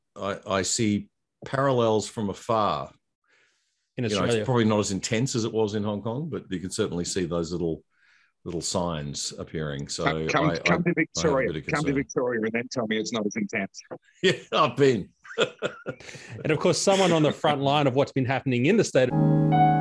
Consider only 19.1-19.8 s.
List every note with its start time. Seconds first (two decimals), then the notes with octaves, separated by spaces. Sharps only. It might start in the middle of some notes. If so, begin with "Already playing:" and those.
Already playing: D#2 D#3 G#3 C#4 G#5
19.52 F#5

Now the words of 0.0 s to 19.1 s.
I, I see parallels from afar. In Australia, you know, it's probably not as intense as it was in Hong Kong, but you can certainly see those little little signs appearing. So come, come, I, come I, to Victoria, come to Victoria, and then tell me it's not as intense. yeah, I've been. and of course, someone on the front line of what's been happening in the state